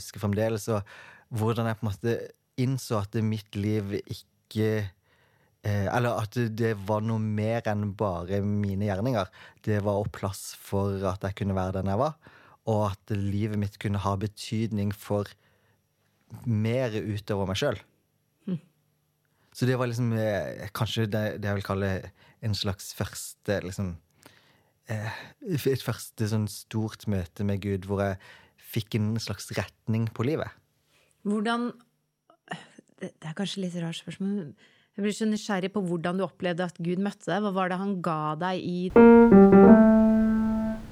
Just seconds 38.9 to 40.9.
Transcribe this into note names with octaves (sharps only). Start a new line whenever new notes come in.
A#3
G3
G3
A#3
A3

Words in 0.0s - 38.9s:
huske fremdeles. Og hvordan jeg på en måte innså at mitt liv ikke eh, Eller at det var noe mer enn bare mine gjerninger. Det var også plass for at jeg kunne være den jeg var, og at livet mitt kunne ha betydning for mer utover meg sjøl. Så det var liksom eh, kanskje det, det, jeg vil kalle en slags første liksom eh, Et første sånn stort møte med Gud hvor jeg fikk en slags retning på livet. Hvordan Det er kanskje litt rart spørsmål. men Jeg blir så nysgjerrig på hvordan du opplevde at Gud møtte deg. Hva var det han ga deg i